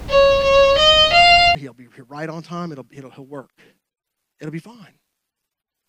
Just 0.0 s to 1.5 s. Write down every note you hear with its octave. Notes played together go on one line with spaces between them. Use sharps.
C#5
C#5
D#5
F5